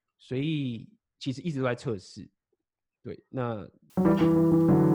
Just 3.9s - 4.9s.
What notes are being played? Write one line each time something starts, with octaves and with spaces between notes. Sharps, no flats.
F#3
E3 G3
E3
E3
E3
D3 F#3